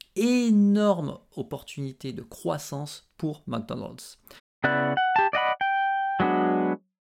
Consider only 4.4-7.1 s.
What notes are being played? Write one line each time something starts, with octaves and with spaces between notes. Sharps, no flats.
C#3 B3 E4 D5 F#6
F#5
G4 A5
D5 D#5 F#5 B5
G5
F#3 G#3 B3 D4 F#4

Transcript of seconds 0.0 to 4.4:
énorme opportunité de croissance pour McDonald's.